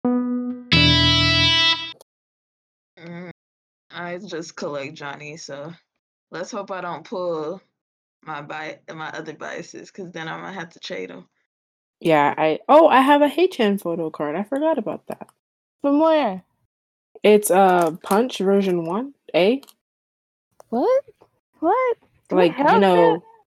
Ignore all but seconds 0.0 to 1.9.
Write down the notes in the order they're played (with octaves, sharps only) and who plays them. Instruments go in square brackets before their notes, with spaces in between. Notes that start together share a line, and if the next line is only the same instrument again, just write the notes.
[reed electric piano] B3
[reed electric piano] E2 B2 D4 [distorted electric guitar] E4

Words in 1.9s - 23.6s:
Mm, I just collect Johnny, so let's hope I don't pull my bi- my other biases, because then I'm gonna have to trade them. Yeah, I oh, I have a Haechan photo card. I forgot about that. From where? It's uh Punch version 1, A. What? What? Do we Like, you have know,